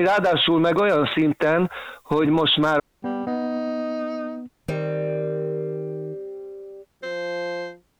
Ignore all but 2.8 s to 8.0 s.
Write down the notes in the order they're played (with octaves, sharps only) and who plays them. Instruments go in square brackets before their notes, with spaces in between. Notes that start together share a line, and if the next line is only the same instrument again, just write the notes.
[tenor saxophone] G3 [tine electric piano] B3
[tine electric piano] B3 [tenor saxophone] D#4
[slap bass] D#3 [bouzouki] G3 C4
[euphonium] F3 [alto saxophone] C5